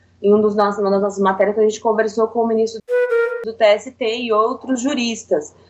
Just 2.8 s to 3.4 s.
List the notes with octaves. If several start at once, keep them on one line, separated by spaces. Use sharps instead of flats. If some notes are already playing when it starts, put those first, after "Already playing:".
B4
A#4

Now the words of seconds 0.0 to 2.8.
em um dos nossos, uma das nossas matérias que a gente conversou com o ministro